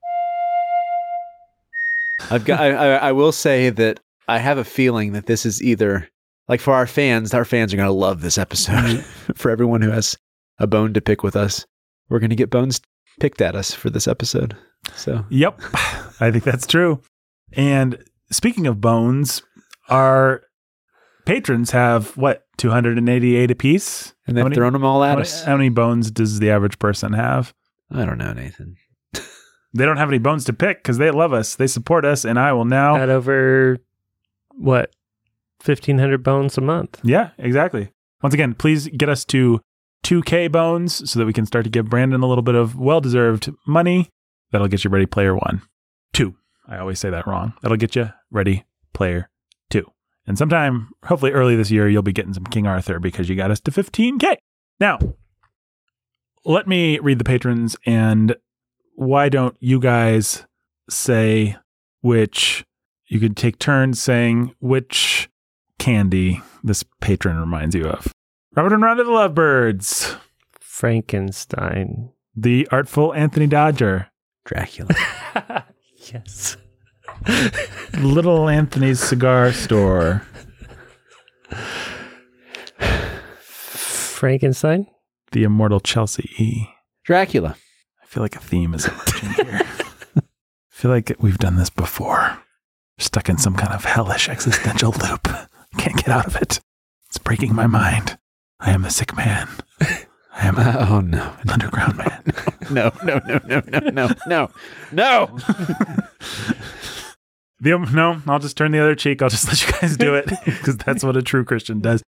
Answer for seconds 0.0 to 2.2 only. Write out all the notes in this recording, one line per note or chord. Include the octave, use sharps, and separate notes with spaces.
F5
A#6